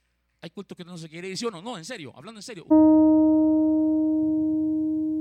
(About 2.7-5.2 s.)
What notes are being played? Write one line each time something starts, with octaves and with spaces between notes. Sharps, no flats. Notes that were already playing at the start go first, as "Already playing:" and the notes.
Already playing: D#4